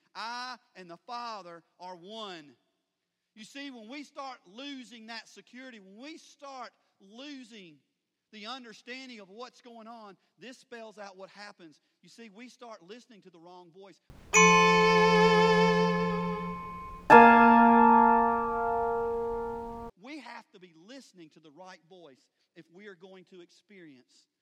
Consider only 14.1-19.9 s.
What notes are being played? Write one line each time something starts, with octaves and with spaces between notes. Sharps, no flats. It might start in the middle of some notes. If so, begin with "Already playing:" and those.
F3 A4 C6 C#7 D#7
A#3 F5 G#5 A5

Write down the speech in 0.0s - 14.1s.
I and the Father are one. You see, when we start losing that security, when we start losing the understanding of what's going on, this spells out what happens. You see, we start listening to the wrong voice.